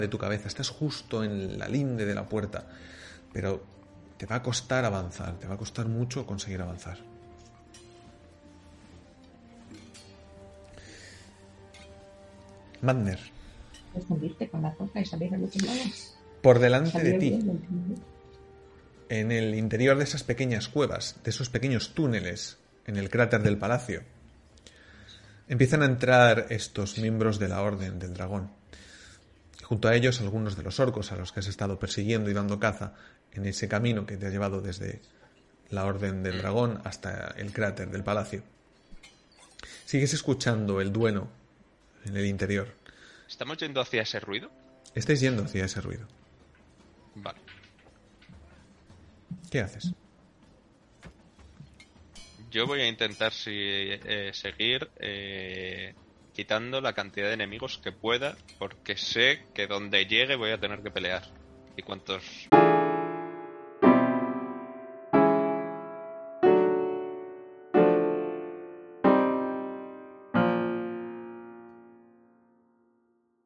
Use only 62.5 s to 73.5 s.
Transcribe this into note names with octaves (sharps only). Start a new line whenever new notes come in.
E3 A3 D4 F4 G#4
B2 G3 C4 E4 G4
E3 G#3 C#4 E4
F#3 A3 D4 F#4
F3 A3 D4 F#4
G3 C4 D#4
A#2 F3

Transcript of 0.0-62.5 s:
de tu cabeza, estás justo en la linde de la puerta, pero te va a costar avanzar, te va a costar mucho conseguir avanzar. Madner, Puedes hundirte con la roca y salir al otro lado. por delante de ti. En el interior de esas pequeñas cuevas, de esos pequeños túneles en el cráter del palacio, empiezan a entrar estos miembros de la Orden del Dragón. Junto a ellos algunos de los orcos a los que has estado persiguiendo y dando caza en ese camino que te ha llevado desde la Orden del Dragón hasta el cráter del palacio. Sigues escuchando el dueno en el interior. ¿Estamos yendo hacia ese ruido? Estáis yendo hacia ese ruido. Vale. ¿Qué haces? Yo voy a intentar si- eh, seguir eh, quitando la cantidad de enemigos que pueda, porque sé que donde llegue voy a tener que pelear. Y cuantos